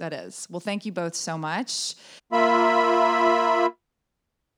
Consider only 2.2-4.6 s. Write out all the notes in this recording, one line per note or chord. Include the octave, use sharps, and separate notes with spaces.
A#3 F4 E5 B5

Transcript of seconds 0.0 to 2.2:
that is. Well, thank you both so much.